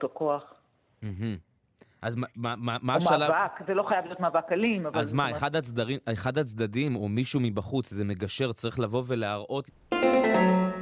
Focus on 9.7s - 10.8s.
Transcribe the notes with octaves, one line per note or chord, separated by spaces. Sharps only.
F4
C4
C4
A3
F#3